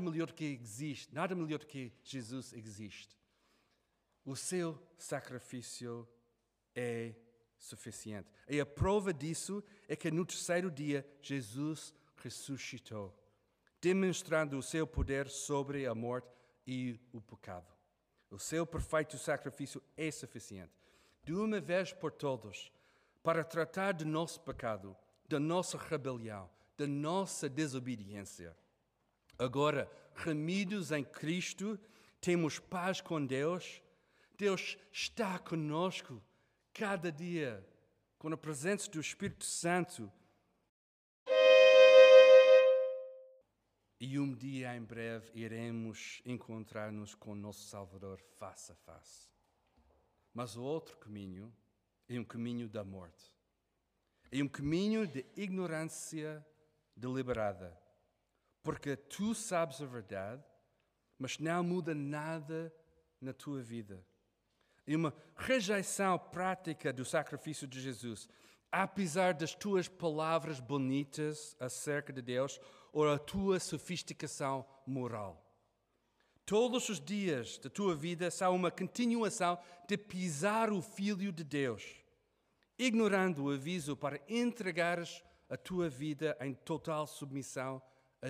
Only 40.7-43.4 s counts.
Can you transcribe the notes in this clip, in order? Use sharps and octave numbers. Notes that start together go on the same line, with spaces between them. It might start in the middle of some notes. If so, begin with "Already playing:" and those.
C5 D#5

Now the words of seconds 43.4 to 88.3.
E um dia em breve iremos encontrar-nos com o nosso Salvador face a face. Mas o outro caminho é um caminho da morte. É um caminho de ignorância deliberada. Porque tu sabes a verdade, mas não muda nada na tua vida. É uma rejeição prática do sacrifício de Jesus, apesar das tuas palavras bonitas acerca de Deus ou a tua sofisticação moral. Todos os dias da tua vida são uma continuação de pisar o Filho de Deus, ignorando o aviso para entregares a tua vida em total submissão a